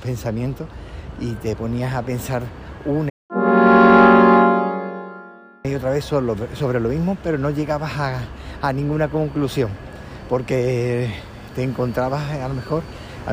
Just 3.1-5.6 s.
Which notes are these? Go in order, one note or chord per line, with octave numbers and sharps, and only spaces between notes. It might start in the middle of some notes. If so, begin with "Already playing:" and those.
F#3 G3 A#3 C#4 F4 G#4